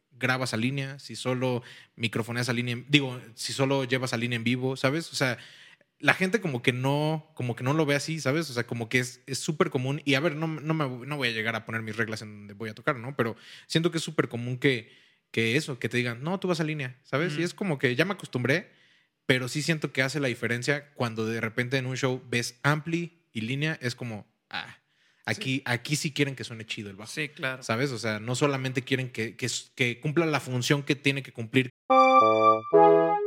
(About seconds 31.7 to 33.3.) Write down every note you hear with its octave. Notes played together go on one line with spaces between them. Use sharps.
C4 D6
A2
E3 G#4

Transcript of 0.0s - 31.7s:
grabas a línea, si solo microfoneas a línea, digo, si solo llevas a línea en vivo, ¿sabes? O sea, la gente como que no, como que no lo ve así, ¿sabes? O sea, como que es es súper común. Y a ver, no, no, me, no voy a llegar a poner mis reglas en donde voy a tocar, ¿no? Pero siento que es súper común que, que eso, que te digan, no, tú vas a línea, ¿sabes? Ujú. Y es como que ya me acostumbré, pero sí siento que hace la diferencia cuando de repente en un show ves ampli y línea, es como, ah, aquí, aquí sí quieren que suene chido el bajo. Sí, claro. ¿Sabes? O sea, no solamente quieren que, que, que cumpla la función que tiene que cumplir,